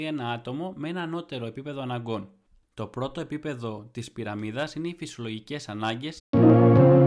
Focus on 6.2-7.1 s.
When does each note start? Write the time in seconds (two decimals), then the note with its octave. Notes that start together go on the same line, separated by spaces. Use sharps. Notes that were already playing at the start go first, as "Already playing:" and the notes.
6.33 A#2 F3 C#4
6.42 D#4
6.50 C#4
6.75 C#3 F3 C4